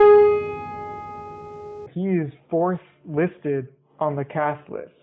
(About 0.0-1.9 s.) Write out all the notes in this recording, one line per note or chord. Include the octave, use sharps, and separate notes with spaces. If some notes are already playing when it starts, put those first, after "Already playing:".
Already playing: G#4